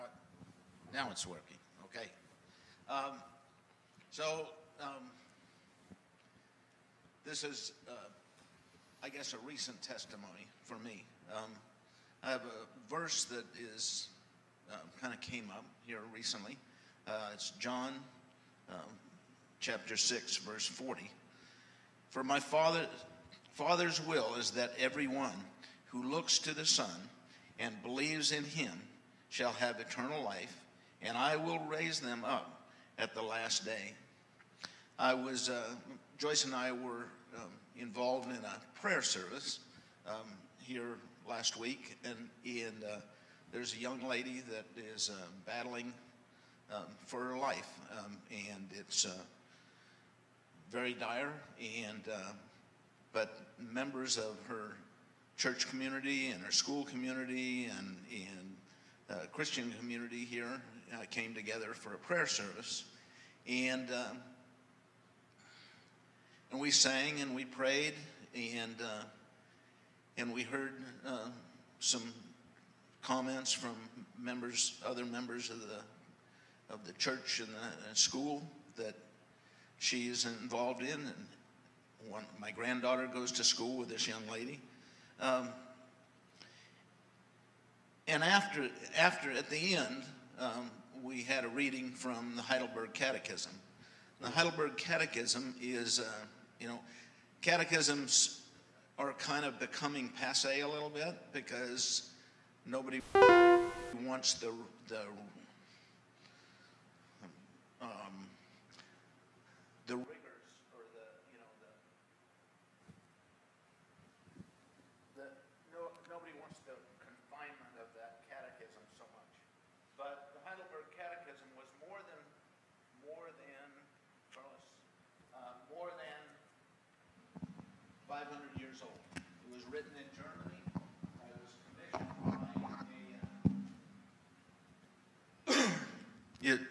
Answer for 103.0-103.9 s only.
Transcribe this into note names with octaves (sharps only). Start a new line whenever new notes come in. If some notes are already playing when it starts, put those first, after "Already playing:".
G4
B4
F4